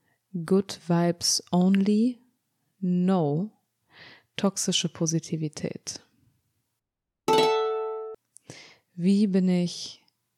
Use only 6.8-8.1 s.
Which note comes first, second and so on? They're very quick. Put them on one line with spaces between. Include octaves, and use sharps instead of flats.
A4 F#5 E5 A5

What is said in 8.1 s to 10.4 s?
Wie bin ich